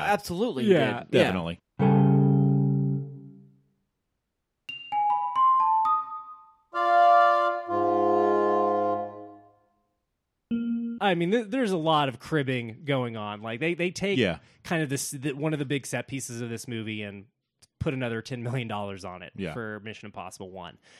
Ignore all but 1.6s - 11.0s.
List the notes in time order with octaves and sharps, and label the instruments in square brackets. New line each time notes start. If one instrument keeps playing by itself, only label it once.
[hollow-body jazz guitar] C#3 G3 A4 G#5
[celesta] F7
G#5
B5
C6
A5
D#6
[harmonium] F4 D5 F5
G#2 F4
[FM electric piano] A#3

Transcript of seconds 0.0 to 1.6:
absolutely. Yeah, did. Definitely.